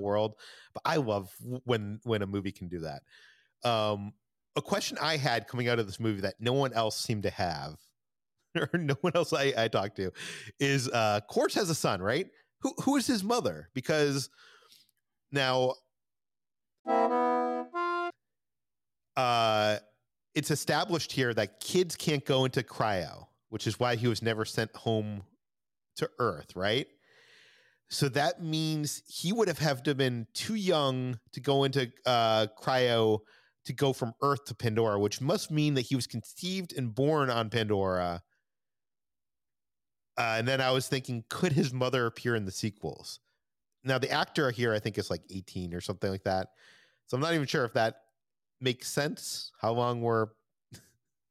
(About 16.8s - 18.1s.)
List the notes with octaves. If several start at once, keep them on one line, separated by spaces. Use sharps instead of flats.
A#3 C4 E4 E5
B3 E4
F4 F5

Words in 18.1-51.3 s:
uh it's established here that kids can't go into cryo, which is why he was never sent home to Earth, right? So that means he would have have to have been too young to go into uh, cryo to go from Earth to Pandora, which must mean that he was conceived and born on Pandora. Uh, and then I was thinking, could his mother appear in the sequels? Now, the actor here, I think, is like 18 or something like that. So I'm not even sure if that makes sense. How long were.